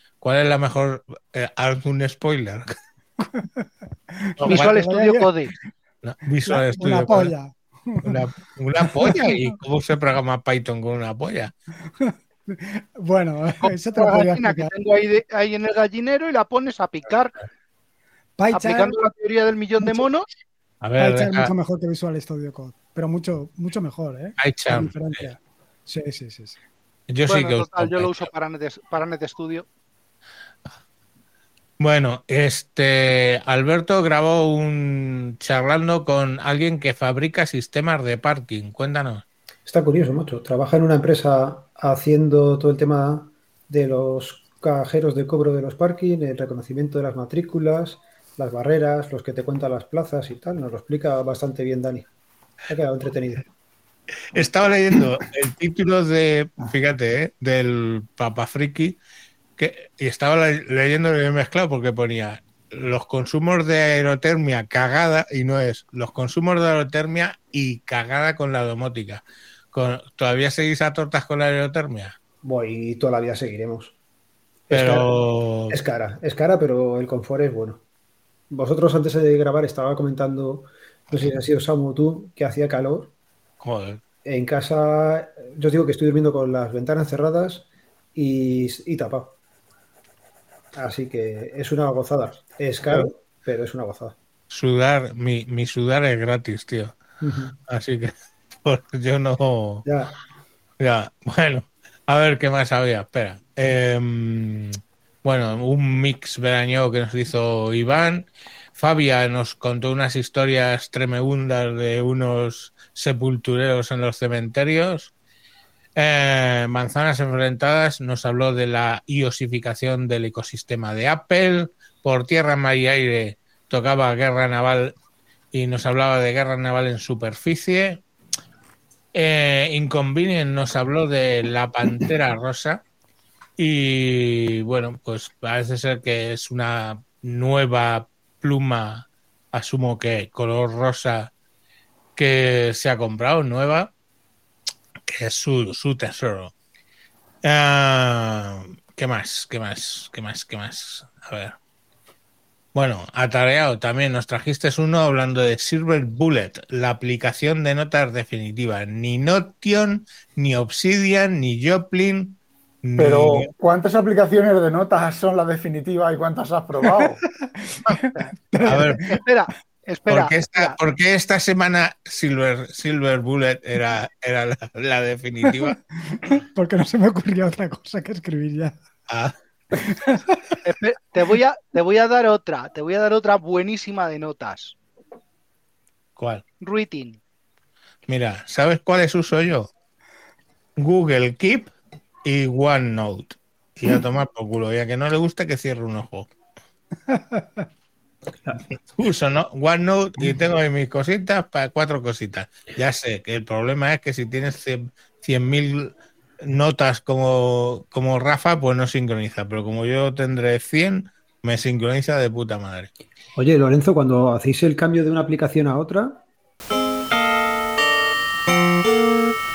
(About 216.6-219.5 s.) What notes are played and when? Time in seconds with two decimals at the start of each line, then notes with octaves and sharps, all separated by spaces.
216.70 G#3 C4 E6
217.12 A#3 A4 D#5 F5
217.78 D4 A#4 D6 A#6 G7
218.47 F3 C5 F#5 G5 E6 C#7
218.85 A#3 A4 A#4 F#5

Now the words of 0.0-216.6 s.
¿Cuál es la mejor? eh, ¿Algún spoiler? Visual Studio Code. No, Visual Studio una Code. Una, una polla. ¿Y cómo se programa Python con una polla? Bueno, eso te La lo podría gallina que tengo ahí, de- ahí en el gallinero y la pones a picar, PyCharm, aplicando la teoría del millón de monos. A ver, PyCharm deja- mucho mejor que Visual Studio Code, pero mucho, mucho mejor, ¿eh? PyCharm. Sí, sí, sí. sí. Yo sí que uso total, yo lo uso para Net, para NetStudio. Bueno, este Alberto grabó un charlando con alguien que fabrica sistemas de parking. Cuéntanos. Está curioso, macho. Trabaja en una empresa haciendo todo el tema de los cajeros de cobro de los parking, el reconocimiento de las matrículas, las barreras, los que te cuentan las plazas y tal. Nos lo explica bastante bien Dani. Ha quedado entretenido. Estaba leyendo el título de, fíjate, ¿eh? del Papa Friki, que, y estaba le- leyendo el mezclado porque ponía los consumos de aerotermia cagada, y no es, los consumos de aerotermia y cagada con la domótica. Con, ¿Todavía seguís a tortas con la aerotermia? Voy y toda la vida seguiremos. Es cara, Pero... es cara, es cara, pero el confort es bueno. Vosotros antes de grabar estaba comentando, no sé si ha sido Samu tú, que hacía calor. Joder. En casa, yo digo que estoy durmiendo con las ventanas cerradas y, y tapado. Así que es una gozada. Es caro, pero es una gozada. Sudar, mi, mi sudar es gratis, tío. Así que pues, yo no... Ya, Ya, bueno, a ver qué más había. Espera. Em, bueno, un mix veraniego que nos hizo Iván. Fabia nos contó unas historias tremendas de unos sepultureros en los cementerios. Eh, Manzanas Enfrentadas nos habló de la iosificación del ecosistema de Apple. Por tierra, mar y aire tocaba guerra naval y nos hablaba de guerra naval en superficie. Eh, Inconvenient nos habló de la pantera rosa y bueno, pues parece ser que es una nueva pluma, asumo que color rosa que se ha comprado, nueva, que es su, su tesoro. Ah, ¿Qué más? ¿Qué más? ¿Qué más? ¿Qué más? A ver. Bueno, atareado también nos trajiste uno hablando de Silver Bullet, la aplicación de notas definitiva. Ni Notion, ni Obsidian, ni Joplin. ni- Pero, ¿cuántas aplicaciones de notas son la definitiva y cuántas has probado? A ver, Espera, espera. ¿por qué esta, espera. por qué esta semana Silver, Silver Bullet era, era la, la definitiva? Porque no se me ocurría otra cosa que escribir ya. Ah, Te voy, a, te voy a dar otra, te voy a dar otra buenísima de notas. ¿Cuál? Reading. Mira, ¿sabes cuáles uso yo? Google Keep y OneNote. Y a tomar por culo. Y a que no le guste que cierre un ojo. Uso ¿no? OneNote y tengo ahí mis cositas para cuatro cositas. Ya sé que el problema es que si tienes 100.000 notas como, como Rafa, pues no sincroniza. Pero como yo tendré 100, me sincroniza de puta madre. Oye, Lorenzo, cuando hacéis el cambio de una aplicación a otra,